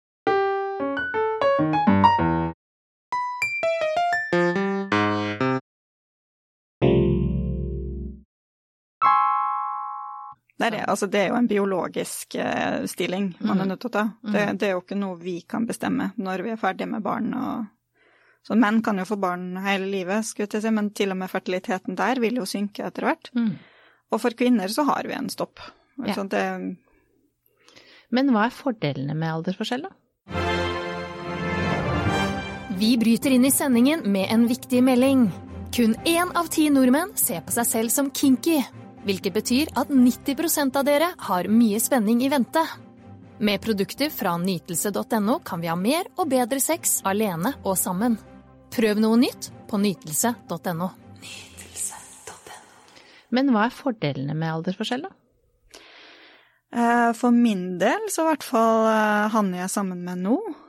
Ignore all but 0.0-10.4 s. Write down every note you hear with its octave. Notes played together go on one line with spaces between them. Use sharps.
G4
C#4
F#6
A4
C#5
D#3
G#5
G2
A#5
E2
B5
D7
E5
D#5
F5
A6
F3
G3
G#2
C3
C2 C#3 F3 G3 A3
G#5 C6 C#6 E6